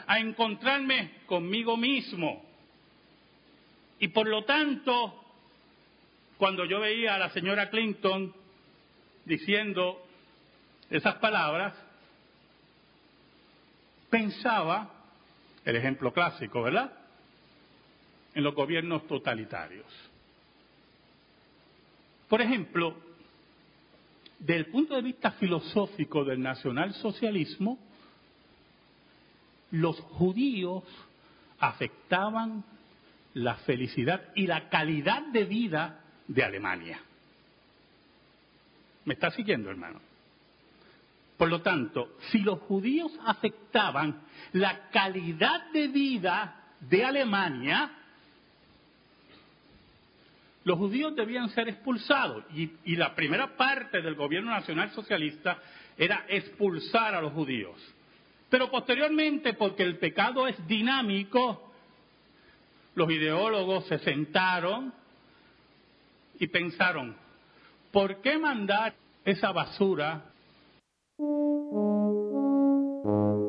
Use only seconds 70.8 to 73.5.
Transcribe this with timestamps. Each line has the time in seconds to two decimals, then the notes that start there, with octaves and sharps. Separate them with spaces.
71.20 D4
71.73 G#3
72.32 C#4
73.04 G#2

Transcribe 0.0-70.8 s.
A encontrarme conmigo mismo. Y por lo tanto, cuando yo veía a la señora Clinton diciendo esas palabras, pensaba, el ejemplo clásico, ¿verdad? En los gobiernos totalitarios. Por ejemplo, del punto de vista filosófico del nacionalsocialismo, los judíos afectaban la felicidad y la calidad de vida de Alemania. ¿Me está siguiendo, hermano? Por lo tanto, si los judíos afectaban la calidad de vida de Alemania, los judíos debían ser expulsados. Y, la primera parte del gobierno nacional socialista era expulsar a los judíos. Pero posteriormente, porque el pecado es dinámico, los ideólogos se sentaron y pensaron, ¿por qué mandar esa basura